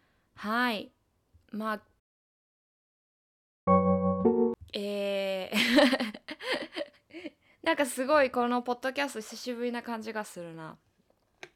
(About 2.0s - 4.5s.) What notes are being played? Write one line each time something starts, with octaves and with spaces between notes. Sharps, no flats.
F#2 F#3 B4 C#5 G5 C#6
A#3 F#4 A4 A#4